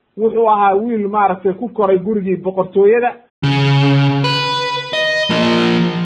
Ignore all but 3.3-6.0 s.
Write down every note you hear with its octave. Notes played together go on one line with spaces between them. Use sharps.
C#3
B4
D#5
F3 A#3